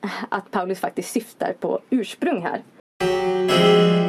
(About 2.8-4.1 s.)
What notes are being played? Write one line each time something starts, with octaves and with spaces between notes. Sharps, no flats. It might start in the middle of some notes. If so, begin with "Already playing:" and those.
F#3 G4
F3 G3 G#3 C4 D4 E4